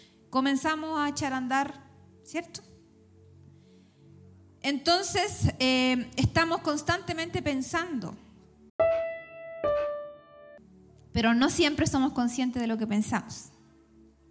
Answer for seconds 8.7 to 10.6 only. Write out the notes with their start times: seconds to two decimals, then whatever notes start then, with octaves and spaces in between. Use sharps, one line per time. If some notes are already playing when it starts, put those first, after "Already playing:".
8.80 E5
9.64 D5